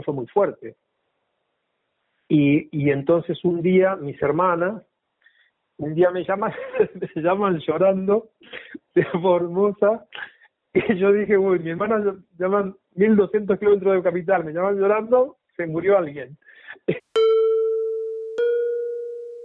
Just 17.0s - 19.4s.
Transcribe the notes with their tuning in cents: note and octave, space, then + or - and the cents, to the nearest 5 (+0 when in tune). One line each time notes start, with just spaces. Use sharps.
A4 +20
A#4 +35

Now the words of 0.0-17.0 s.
fue muy fuerte. Y, y entonces un día mis hermanas, un día me llaman, me llaman llorando de Formosa, y yo dije, uy, mi hermana llaman 1200 kilómetros de capital, me llaman llorando, se murió alguien.